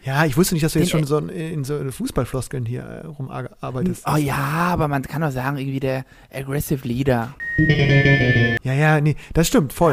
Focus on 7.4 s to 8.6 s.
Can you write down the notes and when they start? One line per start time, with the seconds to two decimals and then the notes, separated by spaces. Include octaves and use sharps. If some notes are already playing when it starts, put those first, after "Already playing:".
Already playing: A#6
7.58 D#3
7.69 D3
7.79 C#3
7.89 C#3 A6
8.05 C#3
8.20 B2
8.35 A#2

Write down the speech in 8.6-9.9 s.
Ja, ja, nee, das stimmt, voll.